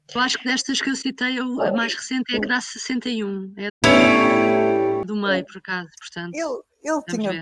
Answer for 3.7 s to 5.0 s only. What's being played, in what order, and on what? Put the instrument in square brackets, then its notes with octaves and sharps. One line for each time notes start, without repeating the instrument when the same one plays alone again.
[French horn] A2 [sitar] G3 D4 C#5 [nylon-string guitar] B3 C#4 [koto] E4